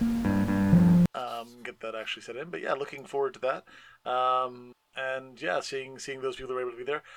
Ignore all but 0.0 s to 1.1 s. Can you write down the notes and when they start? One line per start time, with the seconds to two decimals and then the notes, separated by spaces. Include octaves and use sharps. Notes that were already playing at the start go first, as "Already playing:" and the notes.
0.01 A#3
0.25 G2
0.48 G2
0.72 F3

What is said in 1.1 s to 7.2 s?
Um, get that actually set in. But yeah, looking forward to that. Um, and yeah, seeing seeing those people that are able to be there.